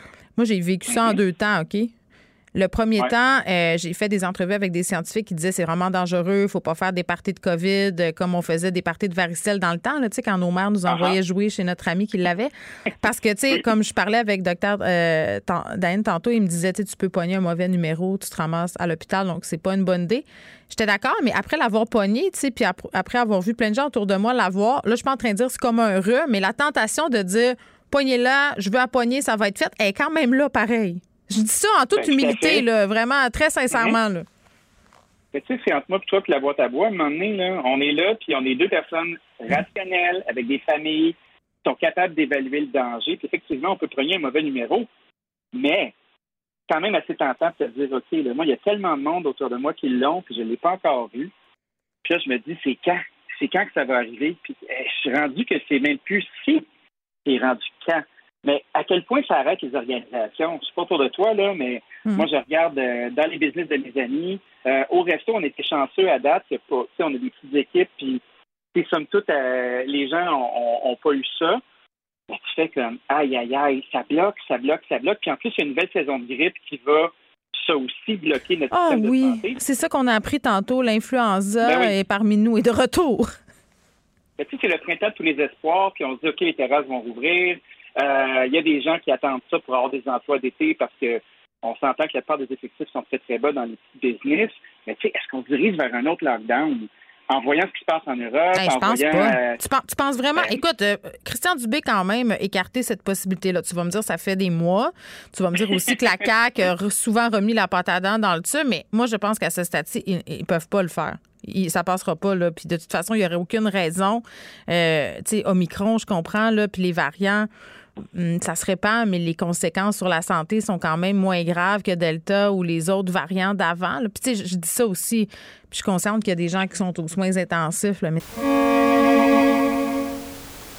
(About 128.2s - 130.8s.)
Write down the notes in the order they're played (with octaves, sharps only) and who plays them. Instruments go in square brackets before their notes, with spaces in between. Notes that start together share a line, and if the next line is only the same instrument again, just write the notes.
[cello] A#3 C#4